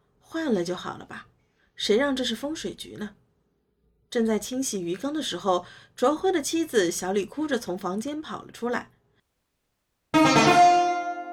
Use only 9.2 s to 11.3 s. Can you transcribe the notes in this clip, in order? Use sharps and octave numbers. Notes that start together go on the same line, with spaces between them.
D#4
C4
A3
F4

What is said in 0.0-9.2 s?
换了就好了吧，谁让这是风水局呢？正在清洗鱼缸的时候，卓辉的妻子小李哭着从房间跑了出来。